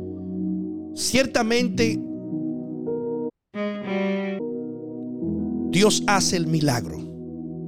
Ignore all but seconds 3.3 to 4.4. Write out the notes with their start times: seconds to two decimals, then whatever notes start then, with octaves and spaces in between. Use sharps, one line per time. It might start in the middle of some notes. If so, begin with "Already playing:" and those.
3.54 G#3
3.84 G3 F#4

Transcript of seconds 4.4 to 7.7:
Dios hace el milagro.